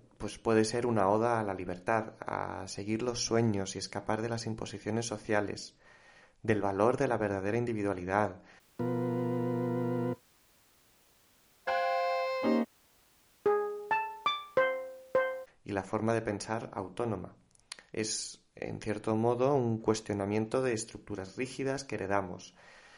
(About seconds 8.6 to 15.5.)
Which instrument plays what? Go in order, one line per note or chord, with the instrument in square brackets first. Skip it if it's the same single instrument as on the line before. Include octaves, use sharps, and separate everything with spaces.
[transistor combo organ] B2 F3 B3 F4 A#4 B4
[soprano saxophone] C5 [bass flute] F5 [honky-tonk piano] G5 F#6 G#6
[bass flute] A#3 [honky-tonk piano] C#4 D#4 G4
[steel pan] G#4
A5
D6
C5
C5